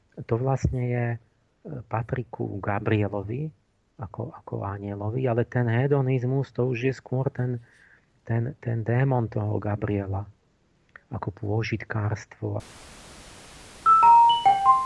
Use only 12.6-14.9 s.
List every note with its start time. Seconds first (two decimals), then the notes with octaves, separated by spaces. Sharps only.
13.86 E6
14.03 A#5
14.29 F#7
14.46 G5
14.66 C6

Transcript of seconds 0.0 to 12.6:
to vlastne je e, patrí ku Gabrielovi, ako, ako anielovi, ale ten hedonizmus to už je skôr ten, ten, ten démon toho Gabriela. Ako pôžitkárstvo